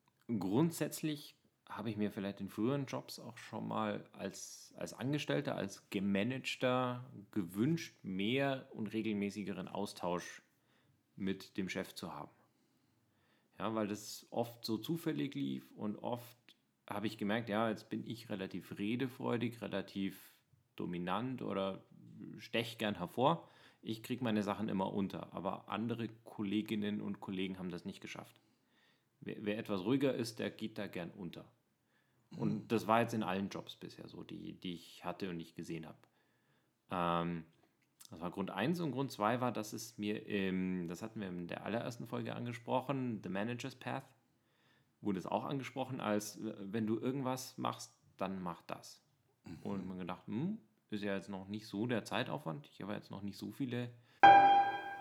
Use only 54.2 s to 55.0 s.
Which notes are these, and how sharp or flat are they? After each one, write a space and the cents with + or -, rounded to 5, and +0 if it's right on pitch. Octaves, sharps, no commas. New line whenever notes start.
G5 +25